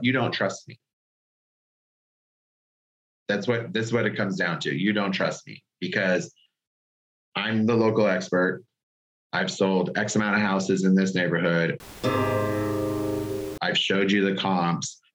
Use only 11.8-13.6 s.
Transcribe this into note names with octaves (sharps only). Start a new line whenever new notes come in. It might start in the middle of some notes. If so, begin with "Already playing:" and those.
G#2 C3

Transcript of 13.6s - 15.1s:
I've showed you the comps.